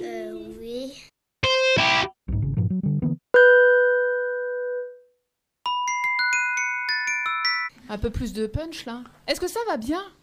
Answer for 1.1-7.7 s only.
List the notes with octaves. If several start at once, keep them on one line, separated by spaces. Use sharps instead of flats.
C5
E4 G4
B1 G#2
G#1 C#3
G2 A#2 F3
F#3
D3 G3
D3 E3 A#3 B3
B4 G6
B5
C7
C7
F#6
D#7
C#7
A6
D7
E6
B6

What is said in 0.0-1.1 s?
Euh, oui.